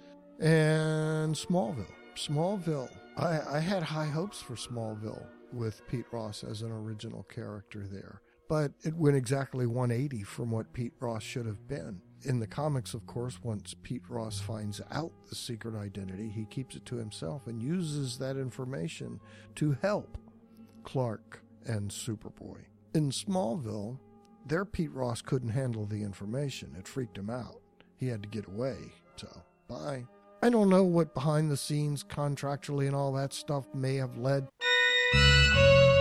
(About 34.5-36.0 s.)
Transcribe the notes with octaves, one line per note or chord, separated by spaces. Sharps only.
B4 A#6
C#2 E6 F#6
F1 C#5